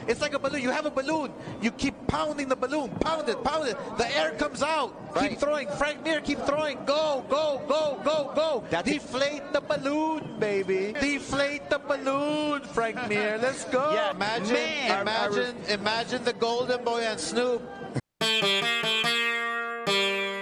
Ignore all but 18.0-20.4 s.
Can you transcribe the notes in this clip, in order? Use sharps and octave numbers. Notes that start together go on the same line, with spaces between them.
A3
G3
A#3
A3
A#3
G3